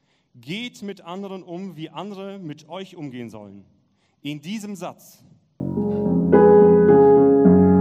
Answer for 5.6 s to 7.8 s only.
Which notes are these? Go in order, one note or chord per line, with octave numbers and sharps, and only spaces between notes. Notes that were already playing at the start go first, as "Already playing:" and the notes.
Already playing: F#1
G#3
F2
G#3 G#4 B4
F2
C#3 G#4
C#3
F#2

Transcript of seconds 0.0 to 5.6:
geht mit anderen um, wie andere mit euch umgehen sollen. In diesem Satz